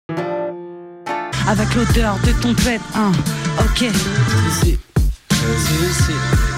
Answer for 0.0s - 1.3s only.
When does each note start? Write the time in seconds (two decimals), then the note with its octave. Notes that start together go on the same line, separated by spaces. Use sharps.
0.09 E3
0.17 A2 F3 G3 D4
1.06 E3 A3 D4 F4 A4